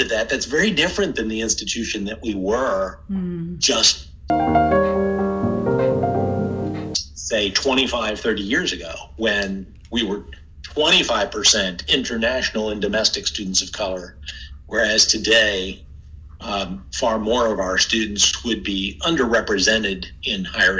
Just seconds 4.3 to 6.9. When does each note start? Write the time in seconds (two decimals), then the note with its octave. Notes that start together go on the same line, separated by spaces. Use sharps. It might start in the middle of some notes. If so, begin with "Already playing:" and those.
Already playing: D#2 D#3 F5
4.40 G5
4.47 D#2
4.55 F5
4.71 G3 C#5
4.95 G3
5.19 G3
5.43 A#1
5.66 C3 A#4
5.79 C5
5.90 G1 C5
6.03 F5
6.15 G1 G4
6.39 G1
6.62 D#3